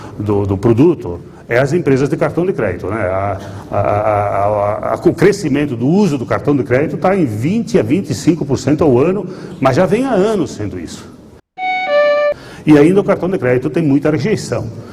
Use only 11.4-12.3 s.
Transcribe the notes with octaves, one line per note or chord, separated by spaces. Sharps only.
F#5
D5